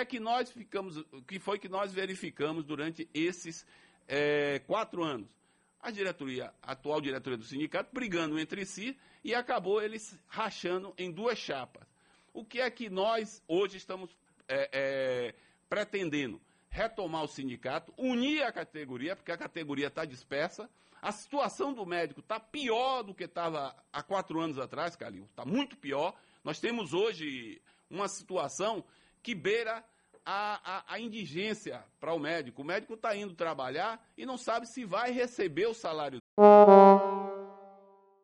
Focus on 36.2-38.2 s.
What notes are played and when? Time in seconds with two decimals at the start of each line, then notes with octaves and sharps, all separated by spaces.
36.39 G#3
36.67 G3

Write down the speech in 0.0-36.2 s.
que nós ficamos, o que foi que nós verificamos durante esses é, quatro anos? A diretoria, a atual diretoria do sindicato, brigando entre si e acabou eles rachando em duas chapas. O que é que nós hoje estamos é, é, pretendendo retomar o sindicato, unir a categoria, porque a categoria está dispersa. A situação do médico está pior do que estava há quatro anos atrás, Calil. Está muito pior. Nós temos hoje uma situação que beira a, a, a indigência para o médico. O médico está indo trabalhar e não sabe se vai receber o salário